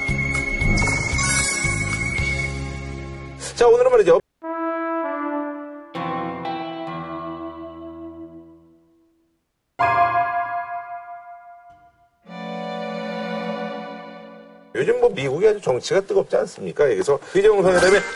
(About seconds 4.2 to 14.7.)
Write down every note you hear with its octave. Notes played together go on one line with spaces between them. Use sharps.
E4
D4
F2 B2 E3 C4
E4 G5
E2
F5 B5 C6 D6 G#6 D#7
F3 A3 C#4 B4 D5 F#5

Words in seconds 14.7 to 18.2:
요즘 뭐 미국이 아주 정치가 뜨겁지 않습니까? 여기서 비정상회담의